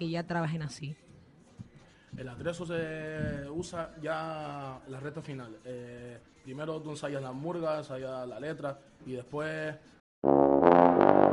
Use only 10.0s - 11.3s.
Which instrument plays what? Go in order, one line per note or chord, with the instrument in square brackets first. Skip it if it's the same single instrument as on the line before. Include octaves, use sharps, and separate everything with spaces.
[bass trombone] C#2
F2
G1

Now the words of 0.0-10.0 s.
que ya trabajen así? El atrezo se usa ya la recta final. Eh, primero tú ensayas la murga, ensayas la letra y después